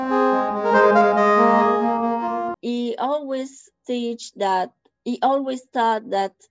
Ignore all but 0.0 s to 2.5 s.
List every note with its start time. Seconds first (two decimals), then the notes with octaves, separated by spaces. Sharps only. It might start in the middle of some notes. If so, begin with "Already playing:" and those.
Already playing: C4
0.10 G#4
0.32 G#3
0.53 G#3
0.64 A#4
0.74 G#3 C5
0.94 G#3 F5
1.16 G#3 D#5
1.37 A#3
1.58 G#4
1.79 A#3
2.01 A#3
2.22 F4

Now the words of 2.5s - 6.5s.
He always teach that, he always thought that